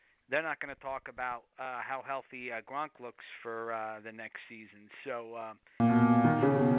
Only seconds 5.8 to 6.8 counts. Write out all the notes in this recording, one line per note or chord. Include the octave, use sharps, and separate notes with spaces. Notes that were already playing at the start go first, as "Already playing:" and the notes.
Already playing: A#2
B2
D#3
C#3
B2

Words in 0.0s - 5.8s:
they're not going to talk about uh, how healthy uh, Gronk looks for uh, the next season. So uh,